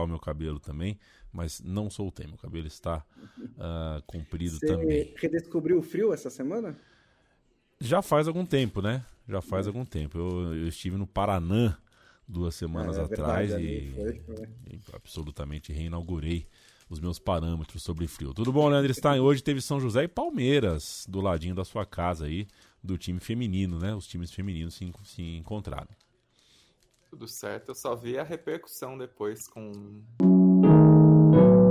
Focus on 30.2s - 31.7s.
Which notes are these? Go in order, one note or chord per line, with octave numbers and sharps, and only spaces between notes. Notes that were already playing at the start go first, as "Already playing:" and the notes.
Already playing: F#3 C#4 E4
D#3 A3 D#4 G#4
A2 F#3 B3 E4 B4